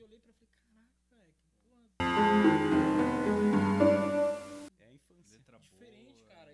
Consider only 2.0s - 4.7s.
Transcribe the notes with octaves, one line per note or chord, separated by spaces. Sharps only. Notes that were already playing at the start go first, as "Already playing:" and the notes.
Already playing: F2
G#3
D#3
F1
B3
G#3
G2
D4